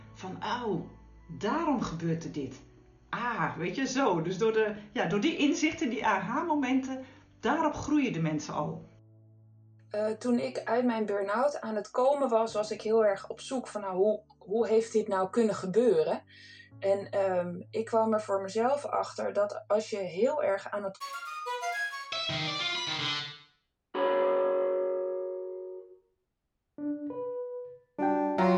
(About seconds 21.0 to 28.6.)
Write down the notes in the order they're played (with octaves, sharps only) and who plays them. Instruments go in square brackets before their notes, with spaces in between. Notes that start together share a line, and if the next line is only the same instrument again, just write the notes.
[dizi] C#6
F6
D#6
B4
F5
G#6
C#6
[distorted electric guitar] E5
D#3
D5
F4
B5
D#3
D3
[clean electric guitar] F#4 G#4 A#4 C#5 B5
[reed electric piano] D4
B4
[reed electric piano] G3 F#4 G5 [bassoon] D4
[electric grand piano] F#3 [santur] F4 A#5 [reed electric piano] E5 G5 C6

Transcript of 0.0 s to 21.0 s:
van, oh, daarom gebeurt er dit. Ah, weet je, zo. Dus door, de, ja, door die inzichten, die aha-momenten, daarop groeien de mensen al. Uh, toen ik uit mijn burn-out aan het komen was, was ik heel erg op zoek van nou, hoe, hoe heeft dit nou kunnen gebeuren? En um, ik kwam er voor mezelf achter dat als je heel erg aan het